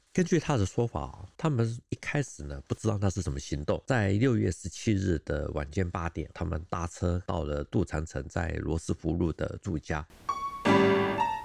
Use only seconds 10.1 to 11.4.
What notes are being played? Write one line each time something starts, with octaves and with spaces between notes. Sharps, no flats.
C#6
G#1 A2 G3 C#4 G4 B5
A5 A#5